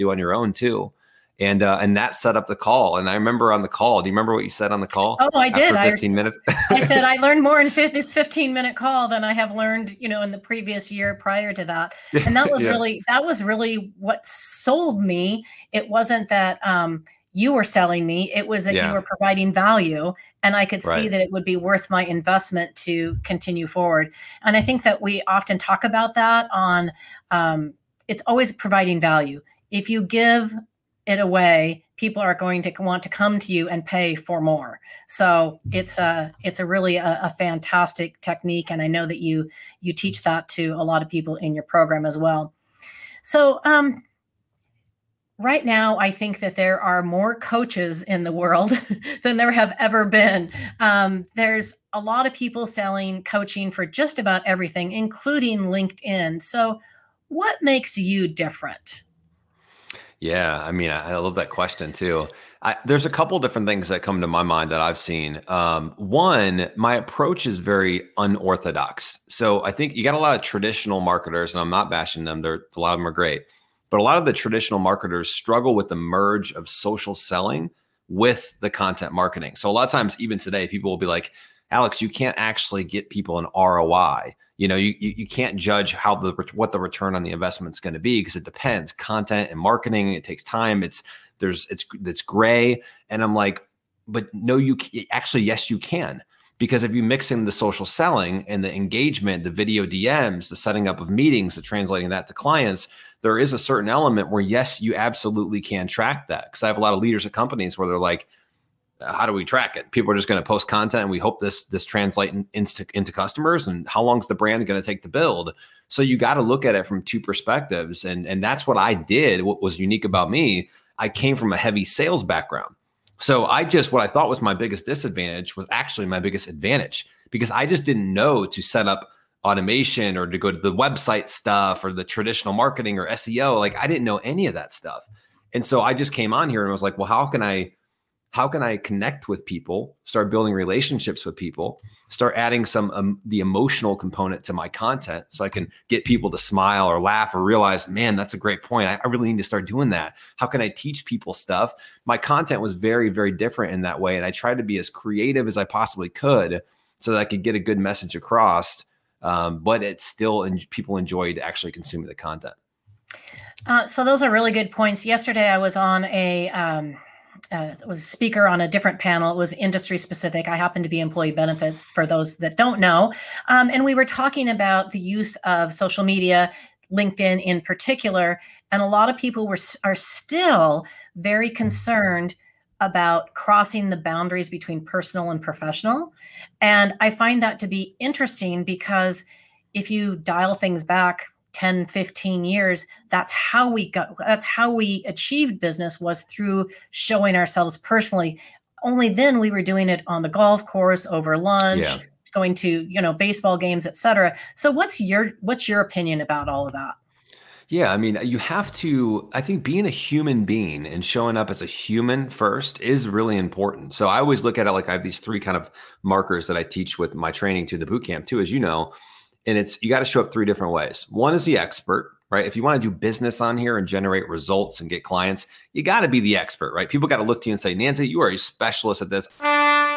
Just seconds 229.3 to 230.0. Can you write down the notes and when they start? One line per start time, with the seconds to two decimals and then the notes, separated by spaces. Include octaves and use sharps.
229.42 D4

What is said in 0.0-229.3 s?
do on your own too and uh, and that set up the call. And I remember on the call. Do you remember what you said on the call? Oh, I did. Fifteen I, minutes. I said I learned more in this fifteen minute call than I have learned, you know, in the previous year prior to that. And that was yeah. really that was really what sold me. It wasn't that um, you were selling me; it was that yeah. you were providing value, and I could right. see that it would be worth my investment to continue forward. And I think that we often talk about that on. Um, it's always providing value. If you give it away, people are going to want to come to you and pay for more. So it's a it's a really a, a, fantastic technique, and I know that you you teach that to a lot of people in your program as well. So um, right now, I think that there are more coaches in the world than there have ever been. Um, there's a lot of people selling coaching for just about everything, including LinkedIn. So, what makes you different? Yeah, I mean, I, love that question too. I, there's a couple different things that come to my mind that I've seen. Um, one, my approach is very unorthodox. So I think you got a lot of traditional marketers, and I'm not bashing them. There, a lot of them are great, but a lot of the traditional marketers struggle with the merge of social selling with the content marketing. So a lot of times, even today, people will be like, Alex, you can't actually get people an ROI. You know, you, you, can't judge how the what the return on the investment is going to be because it depends. Content and marketing, it takes time. It's there's it's it's gray, and I'm like, but no, you actually yes, you can because if you mix in the social selling and the engagement, the video DMs, the setting up of meetings, the translating that to clients, there is a certain element where yes, you absolutely can track that. Because I have a lot of leaders at companies where they're like, how do we track it? People are just going to post content, and we hope this this translate in, into into customers. And how long is the brand going to take to build? So you got to look at it from two perspectives, and and that's what I did. What was unique about me, I came from a heavy sales background. So I just, what I thought was my biggest disadvantage was actually my biggest advantage because I just didn't know to set up automation or to go to the website stuff or the traditional marketing or SEO. Like I didn't know any of that stuff. And so I just came on here and was like, well, how can I how can I connect with people, start building relationships with people, start adding some um, the emotional component to my content so I can get people to smile or laugh or realize, man, that's a great point. I, I really need to start doing that. How can I teach people stuff? My content was very, very different in that way. And I tried to be as creative as I possibly could so that I could get a good message across. Um, but it still, and people enjoyed actually consuming the content. Uh, so those are really good points. Yesterday, I was on a um, uh, was a speaker on a different panel. It was industry specific. I happen to be employee benefits for those that don't know, um, and we were talking about the use of social media, LinkedIn in particular, and a lot of people were are still very concerned about crossing the boundaries between personal and professional. And I find that to be interesting because if you dial things back 10 15 years that's how we got that's how we achieved business was through showing ourselves personally only then we were doing it on the golf course over lunch yeah. going to you know baseball games etc so what's your what's your opinion about all of that yeah, I mean, you have to, I think being a human being and showing up as a human first is really important. So I always look at it like I have these three kind of markers that I teach with my training to the boot camp too, as you know and it's you got to show up three different ways. One is the expert, right? If you want to do business on here and generate results and get clients, you got to be the expert, right? People got to look to you and say, Nancy, you are a specialist at this.